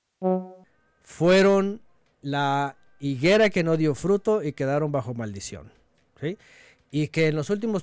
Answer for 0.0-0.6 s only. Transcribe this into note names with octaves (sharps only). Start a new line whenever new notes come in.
F#3